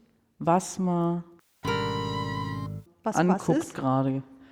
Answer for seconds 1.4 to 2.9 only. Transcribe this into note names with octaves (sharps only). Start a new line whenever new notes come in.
G#1 B2 D3 G3 C#4 A#4 B5 C6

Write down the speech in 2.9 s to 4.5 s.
Was was anguckt ist. gerade.